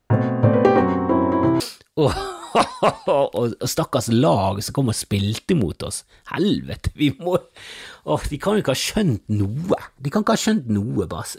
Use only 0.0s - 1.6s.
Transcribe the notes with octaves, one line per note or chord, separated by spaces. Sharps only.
B2 A3 C4
B2 A3 C4 D5
B4
G4
F#2 F#3 C4 F#4
F#2 F#3 C4 E4
E4
C3 E3 E4